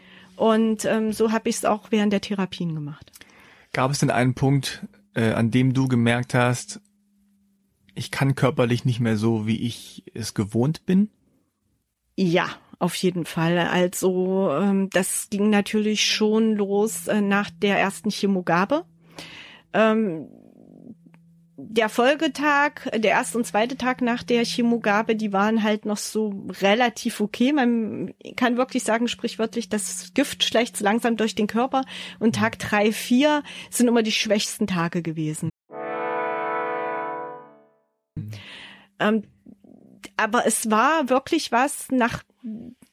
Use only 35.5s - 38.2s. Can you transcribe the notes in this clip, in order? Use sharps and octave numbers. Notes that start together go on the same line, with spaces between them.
D3 E3 A3 B3